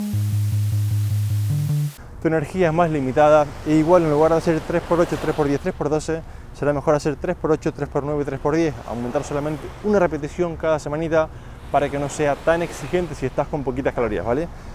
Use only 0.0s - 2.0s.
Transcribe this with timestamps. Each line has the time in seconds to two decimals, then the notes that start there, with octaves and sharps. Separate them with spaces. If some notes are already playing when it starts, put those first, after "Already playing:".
Already playing: G#3
0.13 G#2
0.32 G#2
0.52 G#2
0.72 G#2
0.91 G#2
1.10 G#2
1.30 G#2
1.50 D3
1.69 D3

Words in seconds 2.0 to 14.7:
tu energía es más limitada e igual en lugar de hacer 3x8, 3x10, 3x12, será mejor hacer 3x8, 3x9 y 3x10, aumentar solamente una repetición cada semanita para que no sea tan exigente si estás con poquitas calorías, ¿vale?